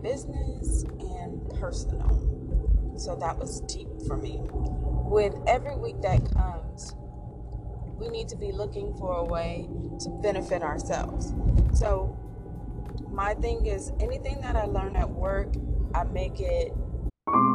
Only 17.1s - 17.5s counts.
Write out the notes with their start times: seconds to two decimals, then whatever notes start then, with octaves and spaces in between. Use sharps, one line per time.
17.27 C#6
17.33 B2 G#3 C4 C6 D6